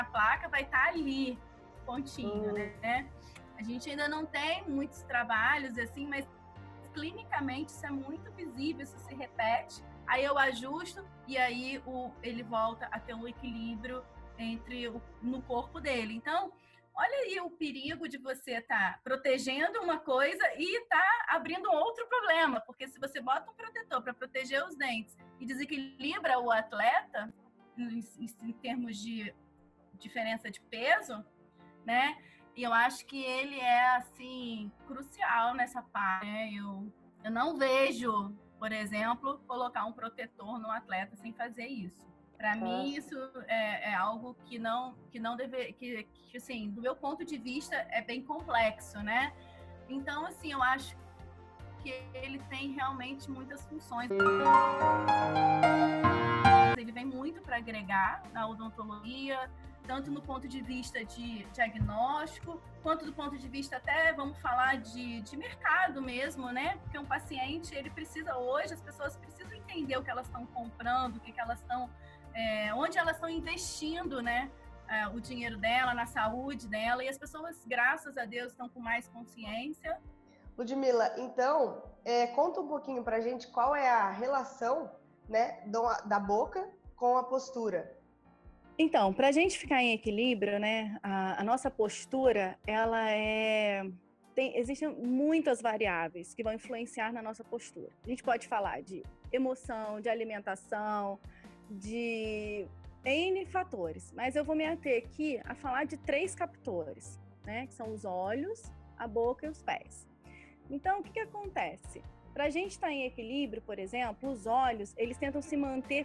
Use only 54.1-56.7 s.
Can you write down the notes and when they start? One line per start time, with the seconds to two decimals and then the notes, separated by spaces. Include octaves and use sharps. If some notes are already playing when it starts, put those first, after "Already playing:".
Already playing: G3
54.20 F6
54.26 D#6
54.40 C#4
54.45 A#5
54.54 C6
54.80 G#2 A#5
55.08 G#5
55.21 D#3
55.36 G5
55.63 D#4 F5
56.04 A#2
56.45 A#2 G5